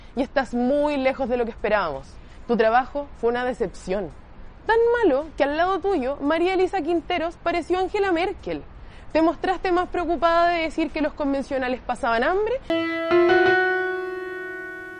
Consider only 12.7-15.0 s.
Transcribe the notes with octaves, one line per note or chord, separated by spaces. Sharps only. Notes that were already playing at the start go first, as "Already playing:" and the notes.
Already playing: E4
F4
F#4
F#4